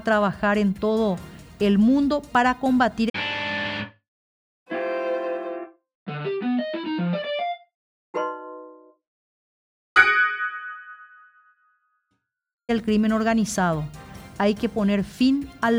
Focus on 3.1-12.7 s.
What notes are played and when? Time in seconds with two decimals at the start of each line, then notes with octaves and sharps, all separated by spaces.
3.16 G#2 D4
4.71 E4 F4 G4 C5
6.08 D3
6.25 G4
6.42 B3
6.59 D#5
6.73 E4
6.86 D#4
6.98 F3
7.13 D5
7.24 D5
7.39 F5
8.14 D#4 F#4 B4 D5 D#5 C6
9.96 D#6 F#6 G#6 A#6 C#7 D7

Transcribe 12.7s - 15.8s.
el crimen organizado. Hay que poner fin al